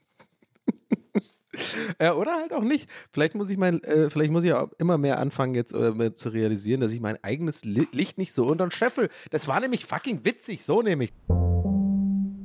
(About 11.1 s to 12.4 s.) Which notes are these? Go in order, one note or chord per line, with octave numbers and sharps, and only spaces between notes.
F2
G3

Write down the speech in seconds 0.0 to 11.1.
Ja, oder halt auch nicht. Vielleicht muss ich mein, äh, vielleicht muss ich auch immer mehr anfangen, jetzt äh, zu realisieren, dass ich mein eigenes Li Licht nicht so unter den Scheffel. Das war nämlich fucking witzig, so nämlich.